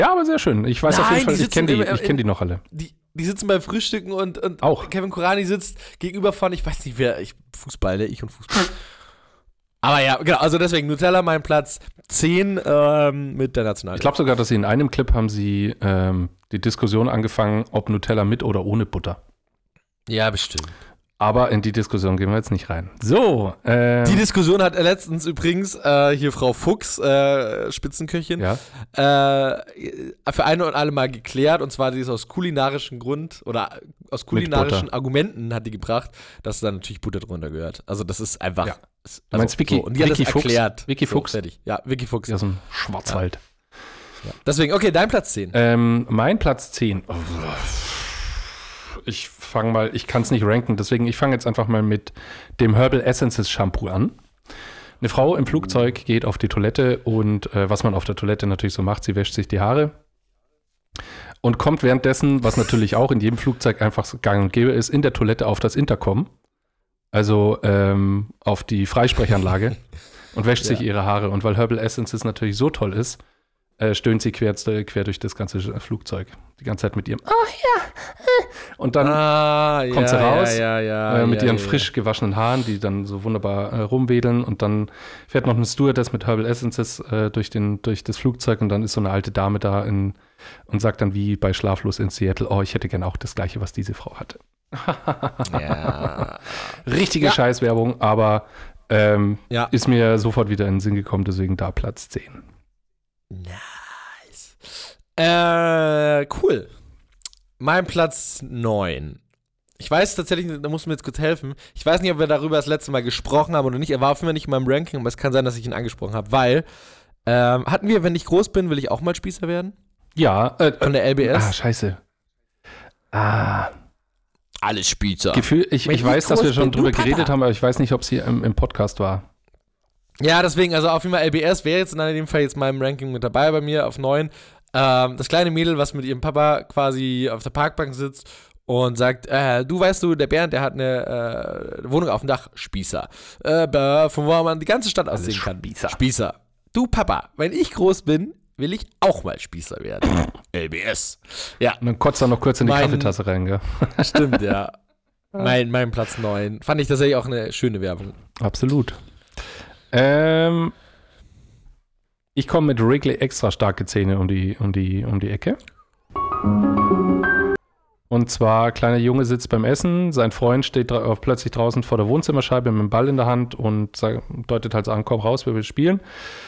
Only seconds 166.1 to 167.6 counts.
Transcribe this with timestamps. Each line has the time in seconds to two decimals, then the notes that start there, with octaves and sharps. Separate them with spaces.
166.16 C#6
166.32 D#6
166.44 G#2
166.63 C#4
166.77 C#6
166.91 F#3
167.09 C#4
167.23 G6
167.39 G4